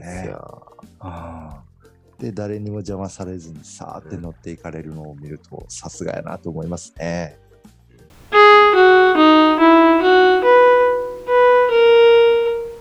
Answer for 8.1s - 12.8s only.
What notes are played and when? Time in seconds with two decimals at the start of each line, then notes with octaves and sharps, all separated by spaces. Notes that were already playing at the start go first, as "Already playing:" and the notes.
8.33 G#4
8.75 F#4
9.17 D#4
9.59 E4
10.02 F#4
10.44 B4
11.28 B4
11.71 A#4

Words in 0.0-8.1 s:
んですよ。あーで、誰にも邪魔されずにさーって乗っていかれるのを見ると、さすがやなと思いますね。